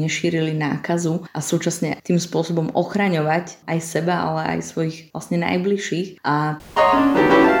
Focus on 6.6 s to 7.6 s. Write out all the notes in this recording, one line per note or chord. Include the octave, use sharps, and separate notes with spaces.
C#5 D#5 F#5 A#5 C6
C#4 D4
D3 D#3 F#3 B3 D4 G4
C#4 E4 F#4 G4 B4 C#5
F5 A5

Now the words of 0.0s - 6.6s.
nešírili nákazu a súčasne tým spôsobom ochraňovať aj seba, ale aj svojich vlastne najbližších a